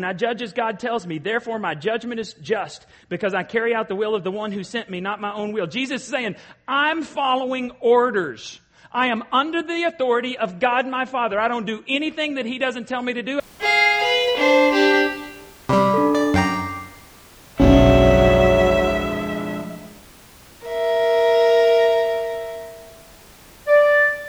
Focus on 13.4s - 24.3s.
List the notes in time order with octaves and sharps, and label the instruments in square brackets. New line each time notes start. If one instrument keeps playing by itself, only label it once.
[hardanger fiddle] G#4 F5
B4
D4 C5
D4 G4
[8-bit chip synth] C3 G3 [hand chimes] D5 B5 D6
[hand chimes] D4 A4
[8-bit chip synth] D5
[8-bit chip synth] F#2 G5 A#5 [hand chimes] D6 C7
[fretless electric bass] F#1 B1 C#4 [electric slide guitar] F3 G#3 D4 [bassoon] F#3 [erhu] E5
[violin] A#4 E5
[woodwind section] D5